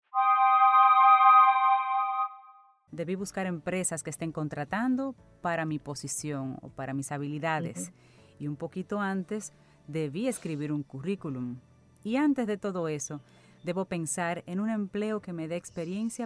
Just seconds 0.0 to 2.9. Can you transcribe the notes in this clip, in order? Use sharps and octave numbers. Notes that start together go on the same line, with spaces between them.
G5 C6 D#6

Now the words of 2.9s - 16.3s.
debí buscar empresas que estén contratando para mi posición o para mis habilidades. Y un poquito antes, debí escribir un currículum. Y antes de todo eso, debo pensar en un empleo que me dé experiencia